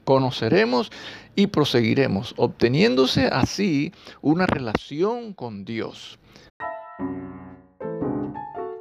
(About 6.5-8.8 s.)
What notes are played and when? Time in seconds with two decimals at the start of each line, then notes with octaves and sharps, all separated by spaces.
6.60 E5 F5 A5 B5 E6 A#6
6.99 C2 F#2 B5
7.80 E3 A3 A4 C5
8.01 G1 C#2 B2 D3 G#3 C4
8.34 G#5 A5
8.55 F#4 A4 F5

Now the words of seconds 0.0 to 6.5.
Conoceremos y proseguiremos, obteniéndose así una relación con Dios.